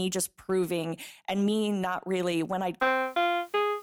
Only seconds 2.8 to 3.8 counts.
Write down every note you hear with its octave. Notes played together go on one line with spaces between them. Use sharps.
C4
F4
G#4